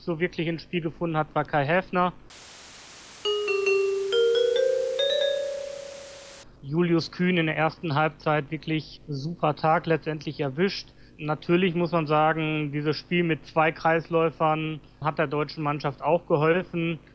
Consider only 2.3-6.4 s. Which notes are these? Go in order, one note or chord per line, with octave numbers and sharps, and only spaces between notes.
G#4
G4
G4
A#4
B4
C5
C#5
D5
C#5